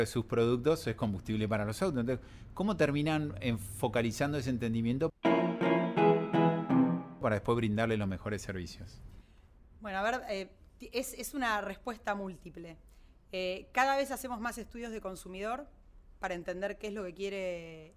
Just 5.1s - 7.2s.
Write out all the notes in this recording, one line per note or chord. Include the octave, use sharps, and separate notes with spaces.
F3 A#3 C#4 E4
F3 A#3 C#4 E4
E3 G#3 B3 E4 G#4
E3 G#3 B3 E4 G#4
F2 C3 E3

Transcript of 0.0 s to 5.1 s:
de sus productos es combustible para los autos. Entonces, ¿cómo terminan focalizando ese entendimiento